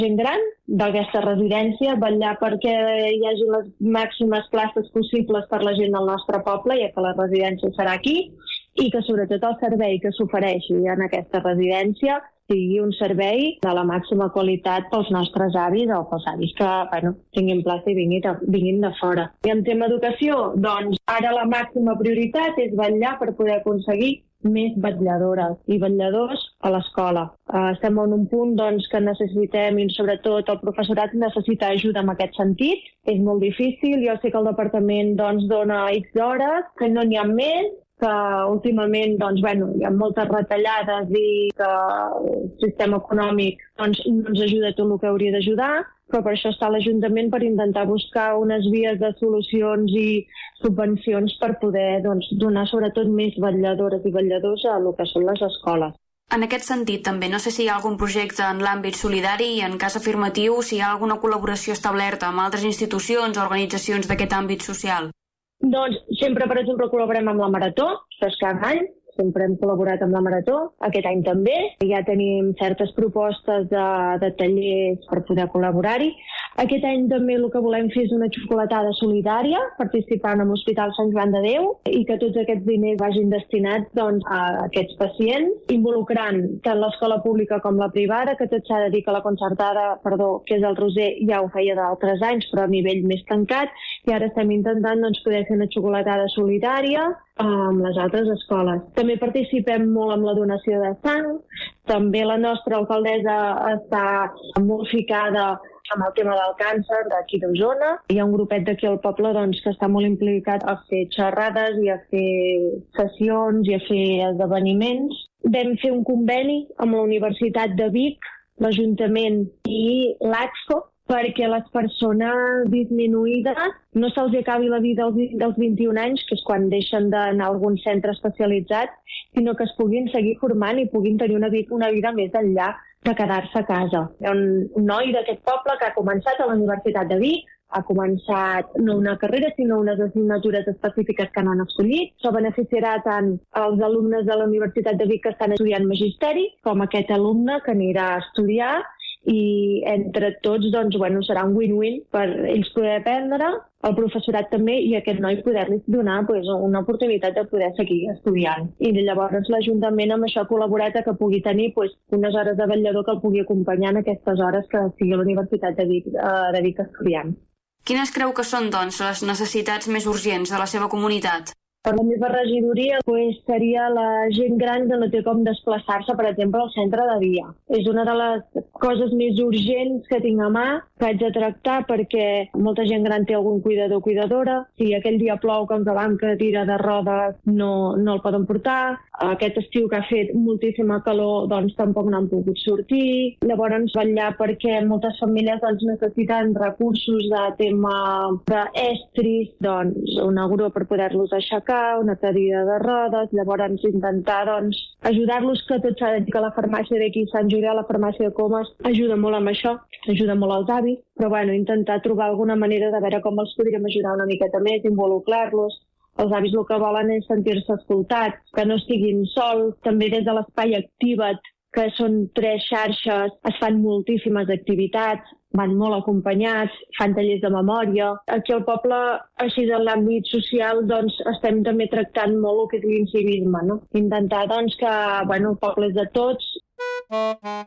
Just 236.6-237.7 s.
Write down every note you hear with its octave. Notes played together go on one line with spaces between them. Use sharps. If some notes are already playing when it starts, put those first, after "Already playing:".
B4
A3
G#3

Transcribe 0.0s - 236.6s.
gent gran d'aquesta residència, vetllar perquè hi hagi les màximes places possibles per la gent del nostre poble, ja que la residència serà aquí, i que sobretot el servei que s'ofereixi en aquesta residència sigui un servei de la màxima qualitat pels nostres avis o pels avis que bueno, tinguin plaça i vinguin de, vinguin de fora. I en tema educació, doncs ara la màxima prioritat és vetllar per poder aconseguir més vetlladores i vetlladors a l'escola. Uh, estem en un punt doncs, que necessitem, i sobretot el professorat necessita ajuda en aquest sentit. És molt difícil, jo sé que el departament doncs, dona X hores, que no n'hi ha més, que últimament doncs, bueno, hi ha moltes retallades i que el sistema econòmic doncs, no ens ajuda tot el que hauria d'ajudar, però per això està l'Ajuntament per intentar buscar unes vies de solucions i subvencions per poder doncs, donar sobretot més vetlladores i vetlladors a el que són les escoles. En aquest sentit, també, no sé si hi ha algun projecte en l'àmbit solidari i, en cas afirmatiu, si hi ha alguna col·laboració establerta amb altres institucions o organitzacions d'aquest àmbit social. Doncs sempre, per exemple, col·laborem amb la Marató, és cada any, sempre hem col·laborat amb la Marató, aquest any també. Ja tenim certes propostes de, de tallers per poder col·laborar-hi. Aquest any també el que volem fer és una xocolatada solidària, participant en l'Hospital Sant Joan de Déu, i que tots aquests diners vagin destinats doncs, a aquests pacients, involucrant tant l'escola pública com la privada, que tot s'ha de dir que la concertada, perdó, que és el Roser, ja ho feia d'altres anys, però a nivell més tancat, i ara estem intentant doncs, poder fer una xocolatada solidària amb les altres escoles. També participem molt amb la donació de sang, també la nostra alcaldessa està molt ficada amb el tema del càncer d'aquí d'Osona. Hi ha un grupet d'aquí al poble doncs, que està molt implicat a fer xerrades i a fer sessions i a fer esdeveniments. Vam fer un conveni amb la Universitat de Vic, l'Ajuntament i l'AXCO perquè les persones disminuïdes no se'ls acabi la vida dels, dels 21 anys, que és quan deixen d'anar a algun centre especialitzat, sinó que es puguin seguir formant i puguin tenir una, una vida més enllà de quedar-se a casa. Hi ha un, noi d'aquest poble que ha començat a la Universitat de Vic, ha començat no una carrera, sinó unes assignatures específiques que n'han escollit. Això beneficiarà tant els alumnes de la Universitat de Vic que estan estudiant magisteri, com aquest alumne que anirà a estudiar i entre tots doncs, bueno, serà un win-win per ells poder aprendre, el professorat també i aquest noi poder-li donar pues, una oportunitat de poder seguir estudiant. I llavors l'Ajuntament amb això ha col·laborat que pugui tenir pues, unes hores de vetllador que el pugui acompanyar en aquestes hores que sigui a la Universitat de Vic, eh, de Vic estudiant. Quines creu que són, doncs, les necessitats més urgents de la seva comunitat? Per la meva regidoria pues, seria la gent gran que no té com desplaçar-se, per exemple, al centre de dia. És una de les coses més urgents que tinc a mà, que haig de tractar perquè molta gent gran té algun cuidador o cuidadora. Si aquell dia plou que vam que tira de rodes no, no el poden portar. Aquest estiu que ha fet moltíssima calor doncs tampoc n'han pogut sortir. Llavors vetllar perquè moltes famílies doncs, necessiten recursos de tema d'estris, doncs una grua per poder-los aixecar aixecar, una cadira de rodes, llavors intentar doncs, ajudar-los que tot s'ha de dir que la farmàcia d'aquí Sant Julià, la farmàcia de Comas, ajuda molt amb això, ajuda molt als avis, però bueno, intentar trobar alguna manera de veure com els podríem ajudar una miqueta més, involucrar-los, els avis el que volen és sentir-se escoltats, que no estiguin sols, també des de l'espai activa't, que són tres xarxes, es fan moltíssimes activitats, van molt acompanyats, fan tallers de memòria. Aquí al poble, així en l'àmbit social, doncs estem també tractant molt el que és l'incivisme, no? Intentar doncs que, bueno, el poble és de tots,